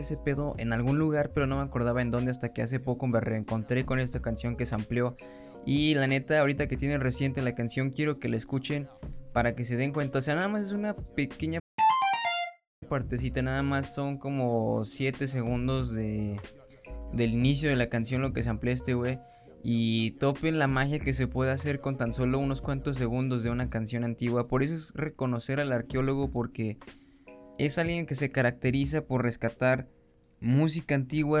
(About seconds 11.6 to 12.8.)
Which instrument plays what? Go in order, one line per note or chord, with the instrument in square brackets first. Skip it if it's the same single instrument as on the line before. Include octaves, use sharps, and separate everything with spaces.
[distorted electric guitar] A5
C6
G5
A#5
F5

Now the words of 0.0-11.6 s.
ese pedo en algún lugar, pero no me acordaba en dónde hasta que hace poco me reencontré con esta canción que se amplió. Y la neta, ahorita que tiene reciente la canción, quiero que la escuchen para que se den cuenta. O sea, nada más es una pequeña